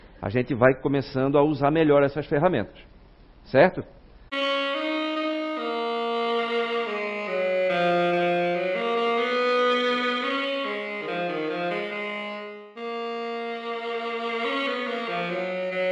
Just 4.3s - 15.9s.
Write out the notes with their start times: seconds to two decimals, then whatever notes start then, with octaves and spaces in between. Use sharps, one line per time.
4.32 C#4
4.74 D#4
5.16 D#4
5.58 A#3
6.86 G#3
7.27 F#3
7.70 F3
8.12 F3
8.55 F#3
8.75 A#3
8.97 A#3
9.18 B3
10.23 C#4
10.65 G#3
11.01 D#3
11.08 F3
11.29 D#3
11.49 F3
11.70 G#3
11.91 G#3
12.76 A#3
14.45 C#4
14.66 B3
14.87 A#3
15.08 F3
15.30 F#3
15.71 F#3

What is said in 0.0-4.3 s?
a gente vai começando a usar melhor essas ferramentas. Certo?